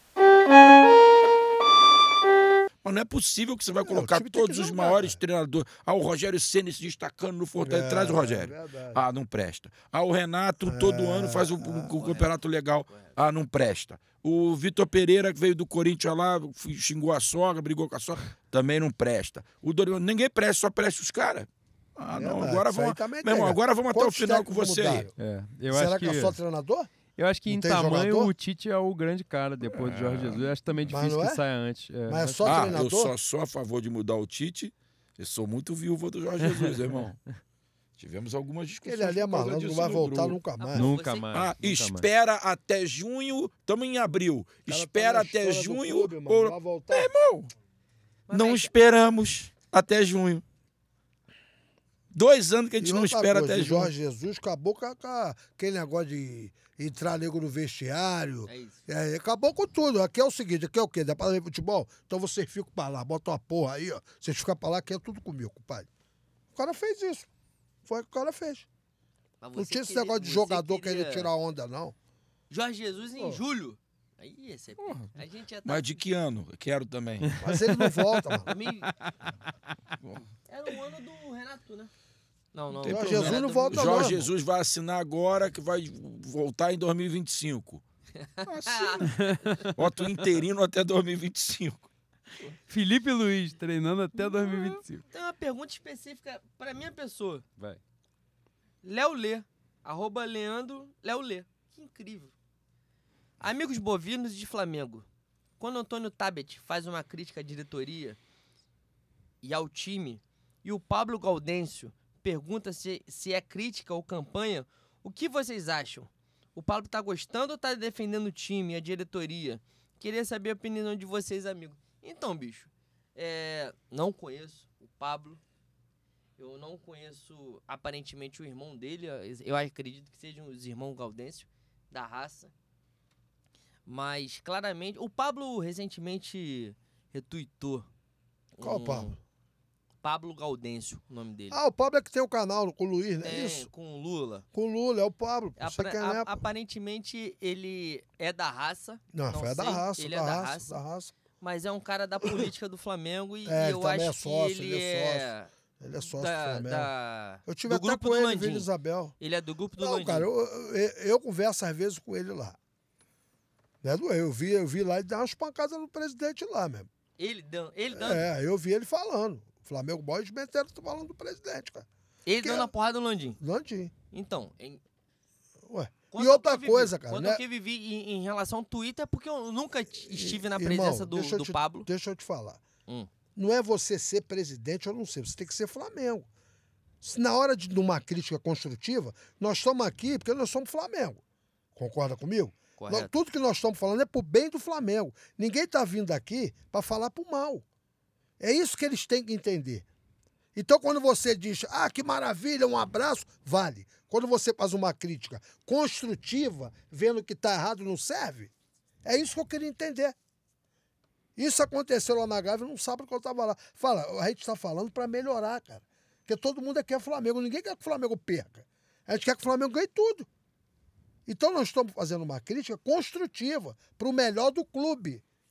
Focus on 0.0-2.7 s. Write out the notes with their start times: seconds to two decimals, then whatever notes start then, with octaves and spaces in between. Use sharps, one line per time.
0.18 G4
0.50 C#4 G#5
0.85 A#4
1.28 A#4
1.62 D6
2.23 G4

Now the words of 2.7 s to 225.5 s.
Mas não é possível que você vai É, colocar que todos os maiores cara. treinadores. Ah, o Rogério Ceni se destacando no Fortaleza. É, Traz o Rogério. é ah, não presta. Ah, o Renato todo É, ano faz um, um- um campeonato legal. Ah, não presta. O Vitor Pereira, que veio do Corinthians lá, xingou a sogra, brigou com a sogra, também não presta. O Dorival, ninguém presta, só presta os caras. Ah, não, Verdade, agora vamos. Meu irmão, tem. agora vamos até o final com você? É, eu Será acho que, é só treinador? Eu acho que Não em tamanho jogador? o Tite é o grande cara depois do Jorge Jesus. Eu acho também Mas difícil não que é? saia antes. É, Mas é acho- só ah, treinador? eu só sou a favor de mudar o Tite. Eu sou muito viúva do Jorge Jesus, irmão. Tivemos algumas discussões. Ele ali é malandro, não vai voltar grupo. nunca mais. Ah, Nunca Você- mais. Ah, nunca mais. espera até junho. Estamos em abril. Cara tá espera na até junho. clube, ou- não vai voltar. Mas Não vem cá. esperamos até junho. Dois anos que a gente E não espera coisa, até o junho. Jorge Jesus acabou com, a- com a- aquele negócio de entrar nego no vestiário. É isso. É, acabou com tudo. Aqui é o seguinte, aqui é o quê? Dá pra ver futebol? Então vocês ficam pra lá, bota uma porra aí, ó. Vocês ficam pra lá, que é tudo comigo, compadre. O cara fez isso. Foi o que o cara fez. Mas Não tinha esse negócio de jogador queria querendo tirar onda, não. Jorge Jesus em Pô. julho. Aí, esse é... A gente já tá... Mas de que ano? Quero também. Mas ele não volta, mano. Era o ano do Renato, né? Não, não. Jorge problema. Jesus não volta, não. Jorge. Jesus vai assinar agora, que vai voltar em 2025. Assina. Bota o interino até 2025. Felipe Luiz, treinando até 2025. Tem uma pergunta específica pra minha pessoa. Vai. Léo Lê. Arroba Leandro Léo Lê. Que incrível. Amigos bovinos de Flamengo. Quando Antônio Tabet faz uma crítica à diretoria e ao time, e o Pablo Gaudêncio pergunta se, se é crítica ou campanha, o que vocês acham? O Pablo tá gostando ou tá defendendo o time, a diretoria? Queria saber a opinião de vocês, amigos. Então, bicho, é, não conheço o Pablo. Eu não conheço aparentemente o irmão dele. Eu acredito que sejam os irmãos Gaudêncio da raça. Mas claramente, o Pablo recentemente retuitou. Qual o um- Pablo? Pablo Gaudêncio, o nome dele. Ah, o Pablo é que tem o canal com o Luiz, não é isso? com o Lula. Com o Lula, é o Pablo. A- é. aparentemente ele é da raça, Não, não foi da raça, ele da, é da raça, raça. da raça. mas é um cara da política do Flamengo e É, ele eu acho é sócio, que ele ele é é, Ele é sócio do da, Flamengo. da- Eu tive do até grupo com do ele, Landim. Vila Isabel. Ele é do grupo do Não, Landim. cara, eu, eu, eu converso às vezes com ele lá. Né, do- Eu vi, eu vi lá ele dar umas pancadas no presidente lá mesmo. Ele dando, ele dando, É, eu vi ele falando. O Flamengo Boys meteram, tô falando do presidente, cara. ele que- dando a porrada no Landim. Landim. Então, em- Ué. quando E outra vivi- coisa, cara, Quando né? eu vivi em, em relação ao Twitter é porque eu nunca estive na Irmão, presença do, deixa do te- Pablo. Deixa eu te falar. Hum. Não é você ser presidente ou não ser, você tem que ser Flamengo. Se na hora de uma crítica construtiva, nós estamos aqui porque nós somos Flamengo. Concorda comigo? Correto. Nós- tudo que nós estamos falando é pro bem do Flamengo. Ninguém está vindo aqui para falar pro mal. É isso que eles têm que entender. Então, quando você diz, ah, que maravilha, um abraço, vale. Quando você faz uma crítica construtiva, vendo que está errado, não serve, é isso que eu queria entender. Isso aconteceu lá na Gávea, não sabe que eu estava lá. Fala, a gente está falando para melhorar, cara. Porque todo mundo aqui é Flamengo, ninguém quer que o Flamengo perca. A gente quer que o Flamengo ganhe tudo. Então nós estamos fazendo uma crítica construtiva para o melhor do clube.